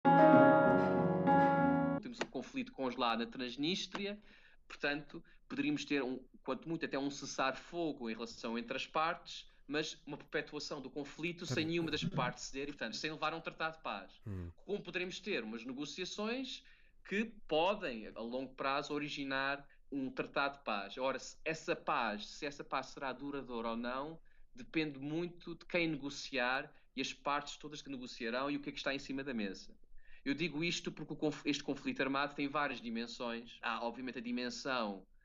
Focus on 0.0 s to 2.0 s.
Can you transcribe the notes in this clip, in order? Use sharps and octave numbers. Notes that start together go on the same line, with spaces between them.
E3 C#4
D#4
C#3 C#4
F#2
E3
E3 C#4
E2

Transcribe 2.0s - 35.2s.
temos o conflito congelado na Transnistria, portanto, poderíamos ter, um, quanto muito, até um cessar-fogo em relação entre as partes, mas uma perpetuação do conflito sem nenhuma das partes ceder e, portanto, sem levar a um tratado de paz. Hum. Como poderemos ter umas negociações que podem, a longo prazo, originar um tratado de paz. Ora, essa paz, se essa paz será duradoura ou não, depende muito de quem negociar e as partes todas que negociarão e o que é que está em cima da mesa. Eu digo isto porque este conflito armado tem várias dimensões. Há, obviamente, a dimensão